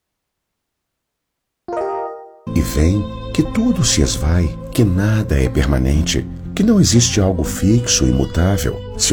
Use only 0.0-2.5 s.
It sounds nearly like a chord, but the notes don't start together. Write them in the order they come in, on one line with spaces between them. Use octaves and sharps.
F4 A#4 D#5 G4